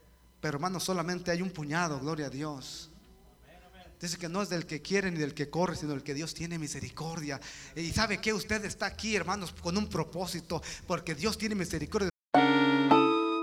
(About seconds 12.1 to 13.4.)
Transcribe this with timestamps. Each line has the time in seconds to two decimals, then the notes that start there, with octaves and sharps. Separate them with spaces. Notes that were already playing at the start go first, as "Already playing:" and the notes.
12.34 C#3 D4 A#4 F#5
12.91 E4 A4 D#6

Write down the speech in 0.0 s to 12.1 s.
pero hermanos, solamente hay un puñado, gloria a Dios. Dice que no es del que quiere ni del que corre, sino del que Dios tiene misericordia. Y sabe que usted está aquí, hermanos, con un propósito, porque Dios tiene misericordia de